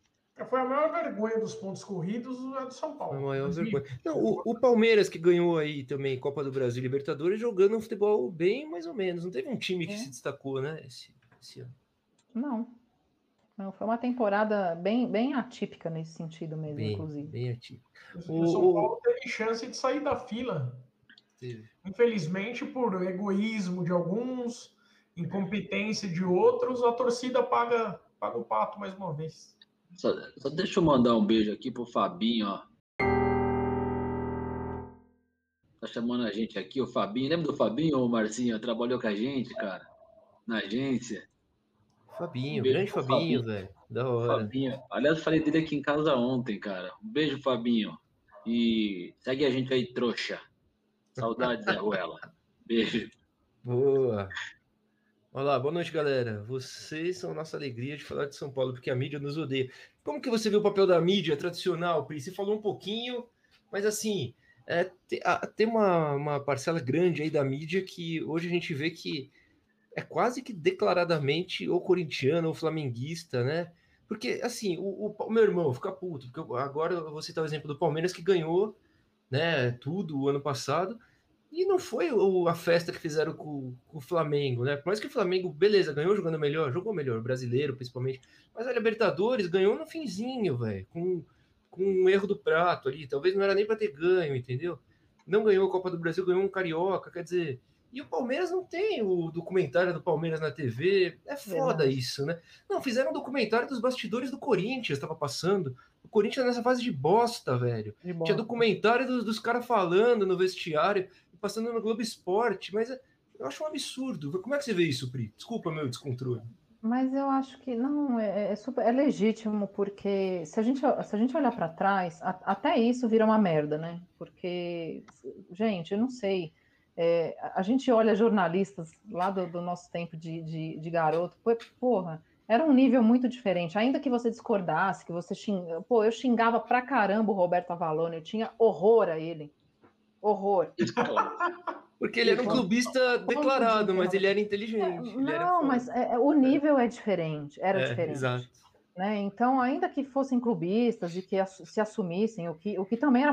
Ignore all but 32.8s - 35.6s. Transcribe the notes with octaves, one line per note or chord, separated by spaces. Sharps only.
E1 E2 G4 C7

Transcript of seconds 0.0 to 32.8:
Foi a maior vergonha dos pontos corridos é do São Paulo. A maior vergonha. Não, o, o, Palmeiras que ganhou aí também Copa do Brasil Libertadores jogando um futebol bem mais ou menos. Não teve um time que é. se destacou, né? Esse, esse ano. Não. Não, foi uma temporada bem, bem atípica nesse sentido mesmo, bem, inclusive. Bem atípica. O, São Paulo teve chance de sair da fila. Teve. Infelizmente, por egoísmo de alguns, incompetência de outros, a torcida paga, paga o pato mais uma vez. Só, só deixa eu mandar um beijo aqui pro Fabinho, ó.